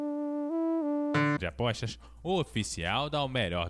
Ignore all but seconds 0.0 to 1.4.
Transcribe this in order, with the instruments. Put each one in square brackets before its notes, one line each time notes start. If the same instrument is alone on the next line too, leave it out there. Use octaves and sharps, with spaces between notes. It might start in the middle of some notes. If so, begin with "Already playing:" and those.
Already playing: [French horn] D4
E4
D4
[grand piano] D3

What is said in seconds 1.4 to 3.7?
de apostas oficial da O Melhor